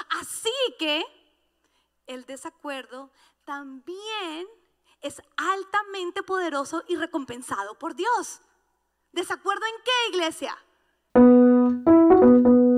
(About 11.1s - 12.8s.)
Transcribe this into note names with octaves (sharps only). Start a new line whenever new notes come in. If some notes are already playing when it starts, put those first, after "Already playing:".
B3
E4
F#4
B3
B3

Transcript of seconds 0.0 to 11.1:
Así que el desacuerdo también es altamente poderoso y recompensado por Dios. ¿Desacuerdo en qué iglesia?